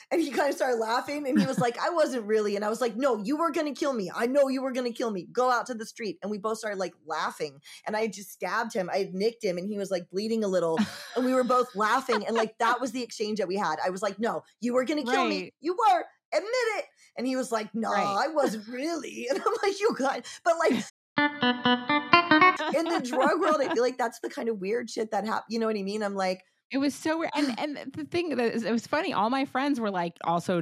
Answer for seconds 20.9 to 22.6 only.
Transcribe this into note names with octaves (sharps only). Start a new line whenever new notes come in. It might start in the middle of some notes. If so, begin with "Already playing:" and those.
D4
B3
B3
D4
F4
D#4
F#4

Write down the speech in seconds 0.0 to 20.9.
And he kind of started laughing and he was like, I wasn't really. And I was like, no, you were gonna kill me. I know you were gonna kill me. Go out to the street. And we both started like laughing. And I just stabbed him. I had nicked him and he was like bleeding a little. And we were both laughing. And like that was the exchange that we had. I was like, no, you were gonna kill right. me. You were. Admit it. And he was like, no, right. I wasn't really. And I'm like, you got, but like